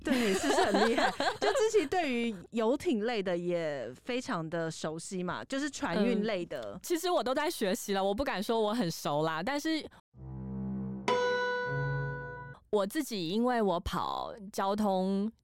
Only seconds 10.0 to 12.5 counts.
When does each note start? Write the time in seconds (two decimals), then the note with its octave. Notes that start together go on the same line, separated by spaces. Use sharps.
10.15 C2
11.08 B4
11.61 A#1 C#3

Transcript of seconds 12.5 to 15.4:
我自己因为我跑交通。